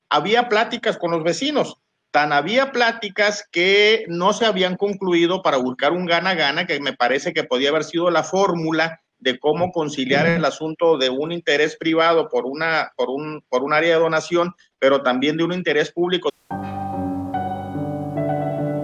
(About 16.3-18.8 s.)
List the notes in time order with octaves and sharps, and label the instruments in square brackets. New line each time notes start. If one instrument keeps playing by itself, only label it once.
[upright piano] G1 G5
F#2
G1 F#5
D3
D3 E5
F#5
E5
D3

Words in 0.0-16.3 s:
Había pláticas con los vecinos, tan había pláticas que no se habían concluido para buscar un gana-gana, que me parece que podía haber sido la fórmula de cómo conciliar el asunto de un interés privado por una por un por un área de donación, pero también de un interés público